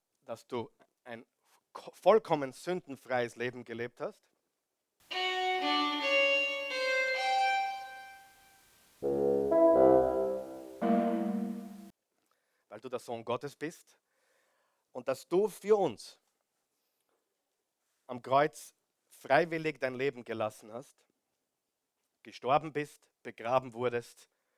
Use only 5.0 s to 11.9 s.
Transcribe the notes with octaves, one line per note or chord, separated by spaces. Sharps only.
F#4
D4
C#5
C5
G5
C#2
E4
C2
G3 A3 A#3 E4 A#4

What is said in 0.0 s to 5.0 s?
dass du ein vollkommen sündenfreies Leben gelebt hast,